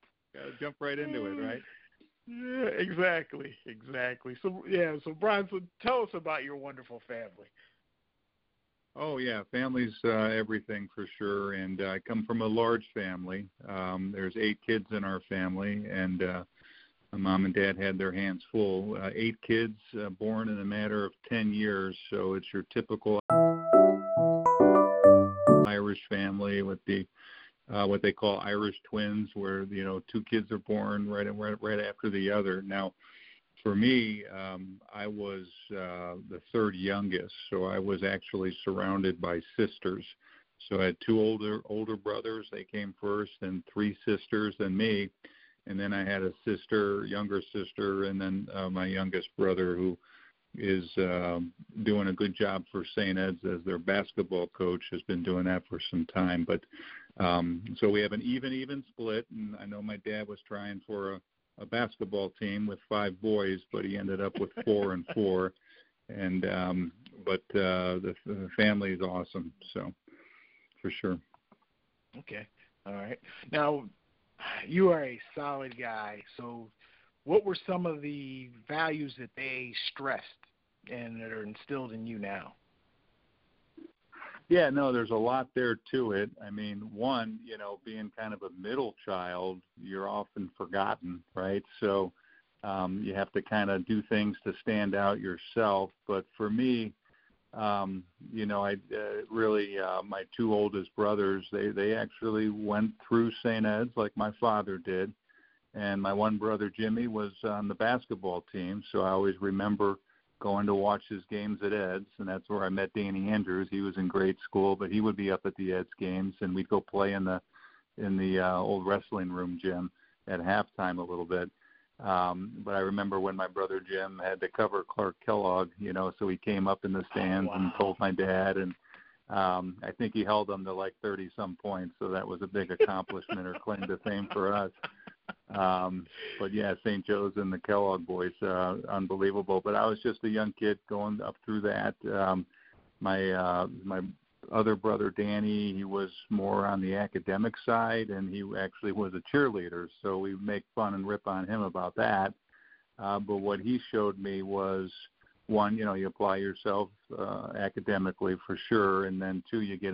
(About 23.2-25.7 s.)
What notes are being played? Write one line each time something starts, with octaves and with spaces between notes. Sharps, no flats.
E3 E5
G3 D4 F#4 E5
E3
B4
G3 D4 F#4
D5
G2 D5
D3 F#3 A3 D5